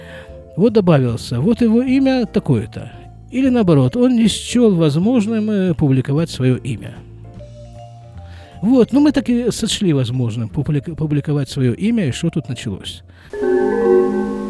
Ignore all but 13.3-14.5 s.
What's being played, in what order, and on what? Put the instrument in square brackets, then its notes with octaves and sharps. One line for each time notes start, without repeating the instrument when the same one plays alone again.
[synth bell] G#4
C4 F#4
G#3 G#4
A#4
C4 F#4
G#3
C4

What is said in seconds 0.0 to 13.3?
Вот добавился, вот его имя такое-то. Или наоборот, он не счел возможным э, публиковать свое имя. Вот, ну мы так и сочли возможным публиковать свое имя, и что тут началось.